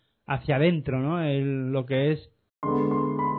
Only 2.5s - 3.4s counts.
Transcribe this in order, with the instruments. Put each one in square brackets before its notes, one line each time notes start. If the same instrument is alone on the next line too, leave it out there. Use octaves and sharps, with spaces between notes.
[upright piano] D3 G#3 B3 C6
C6
B5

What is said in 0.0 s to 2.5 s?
hacia adentro, ¿no? lo que es